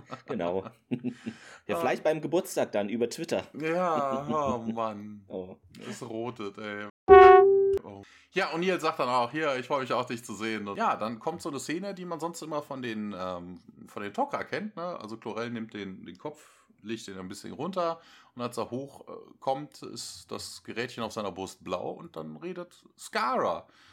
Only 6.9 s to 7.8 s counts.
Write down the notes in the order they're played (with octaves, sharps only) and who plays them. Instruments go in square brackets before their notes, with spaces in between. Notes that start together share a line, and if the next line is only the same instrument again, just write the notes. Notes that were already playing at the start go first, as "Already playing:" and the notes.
[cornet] F#4 [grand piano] G4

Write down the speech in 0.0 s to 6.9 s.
genau. Ja, vielleicht beim Geburtstag dann über Twitter. Ja, oh Mann. Oh. Es rotet, ey.